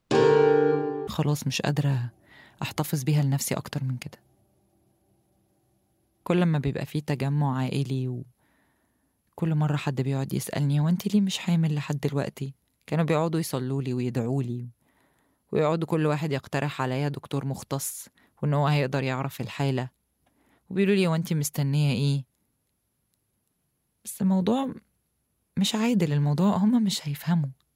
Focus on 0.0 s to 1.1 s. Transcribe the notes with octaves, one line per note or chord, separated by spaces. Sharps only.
D3 G4 A4 A#4 G5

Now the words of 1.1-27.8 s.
خلاص مش قادرة أحتفظ بيها لنفسي أكتر من كده. كل ما بيبقى فيه تجمع عائلي وكل مرة حد بيقعد يسألني هو انت ليه مش حامل لحد دلوقتي؟ كانوا بيقعدوا يصلوا لي ويدعوا لي ويقعدوا كل واحد يقترح عليا دكتور مختص وإن هو هيقدر يعرف الحالة. وبيقولوا لي هو انت مستنية إيه؟ بس الموضوع مش عادل الموضوع هما مش هيفهموا.